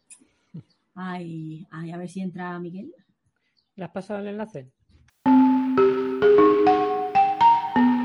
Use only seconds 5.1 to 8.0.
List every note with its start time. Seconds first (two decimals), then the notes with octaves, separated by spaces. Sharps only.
5.26 C4
5.78 G4
6.22 G#4
6.38 D#4
6.67 F#5
7.15 G5
7.41 A#5
7.76 B3